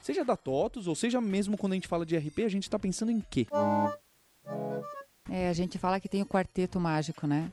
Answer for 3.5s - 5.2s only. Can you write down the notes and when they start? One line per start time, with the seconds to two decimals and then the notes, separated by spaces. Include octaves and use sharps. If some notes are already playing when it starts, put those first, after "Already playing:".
3.53 G#2 G#3 D4 D5
3.84 D5
4.46 C#3 E3 G#3 D5
4.69 B4
4.81 D5
4.93 C#5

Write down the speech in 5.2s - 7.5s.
É, a gente fala que tem o quarteto mágico, né?